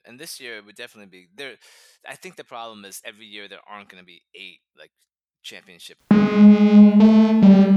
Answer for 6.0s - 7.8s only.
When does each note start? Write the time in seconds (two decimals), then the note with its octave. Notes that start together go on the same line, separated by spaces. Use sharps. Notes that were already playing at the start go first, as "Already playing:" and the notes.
6.11 G#3
7.00 A3
7.42 G3